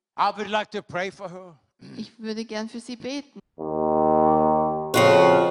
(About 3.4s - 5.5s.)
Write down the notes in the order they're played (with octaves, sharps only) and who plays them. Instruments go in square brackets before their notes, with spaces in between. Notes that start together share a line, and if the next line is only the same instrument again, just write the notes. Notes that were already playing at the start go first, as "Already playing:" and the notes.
[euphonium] D#2
[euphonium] F2 [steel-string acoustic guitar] C#3 F4 F#4